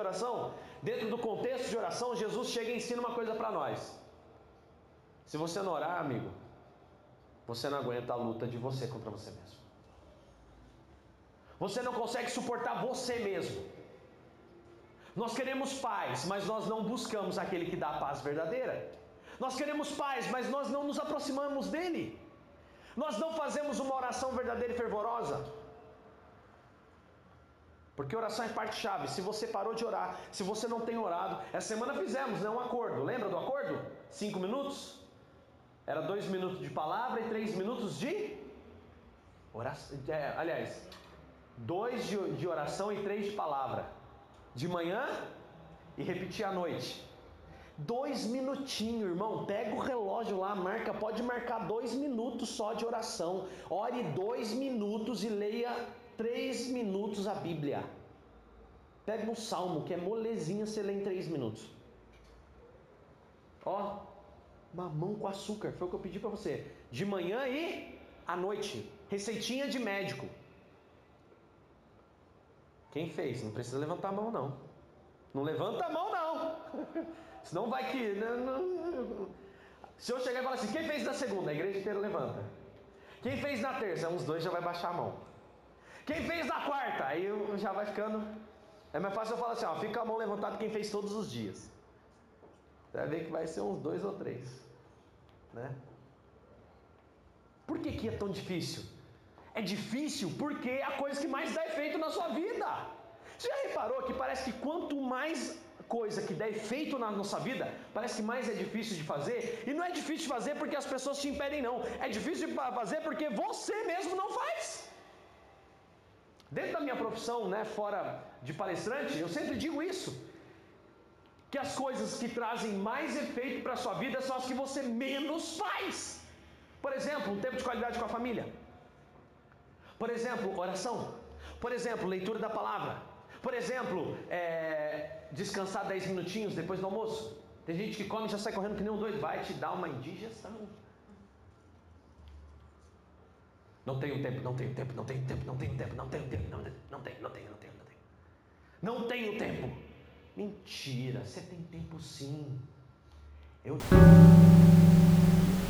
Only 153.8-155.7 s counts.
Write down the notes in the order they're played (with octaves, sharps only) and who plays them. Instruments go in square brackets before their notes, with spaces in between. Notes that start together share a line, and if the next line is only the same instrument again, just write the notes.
[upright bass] G2 E3 [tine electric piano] F#3 D4 G4